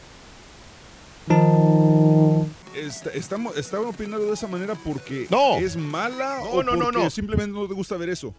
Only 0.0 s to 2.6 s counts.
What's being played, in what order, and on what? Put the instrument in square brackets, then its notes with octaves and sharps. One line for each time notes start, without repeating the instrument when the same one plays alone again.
[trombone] D#3 [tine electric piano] F3 D#4 A5